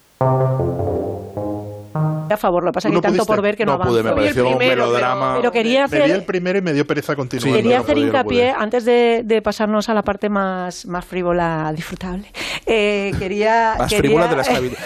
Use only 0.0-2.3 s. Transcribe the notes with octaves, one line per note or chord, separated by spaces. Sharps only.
C3
C3
F2
G2
F2
G2
G#2
D#3